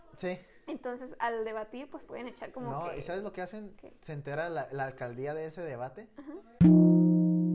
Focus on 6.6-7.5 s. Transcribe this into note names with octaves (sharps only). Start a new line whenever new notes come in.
F3 D#4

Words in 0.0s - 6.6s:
Sí. Entonces, al debatir, pues pueden echar como no, que ¿y sabes lo que hacen? ¿Qué? Se entera la, la alcaldía de ese debate.